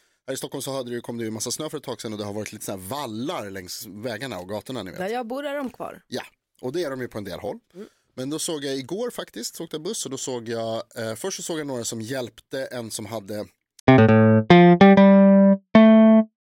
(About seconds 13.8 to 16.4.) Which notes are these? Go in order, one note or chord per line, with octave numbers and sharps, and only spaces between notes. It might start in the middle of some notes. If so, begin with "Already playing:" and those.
C3
A2
A2
F3
G3
G3
A3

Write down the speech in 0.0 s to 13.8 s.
Här i Stockholm så hade det, kom det ju massa snö för ett tag sedan och det har varit lite sådana vallar längs vägarna och gatorna ni vet. Där jag bor är de kvar. Ja, och det är de ju på en del håll. Men då såg jag igår faktiskt, så åkte jag buss och då såg jag, eh, först så såg jag några som hjälpte en som hade,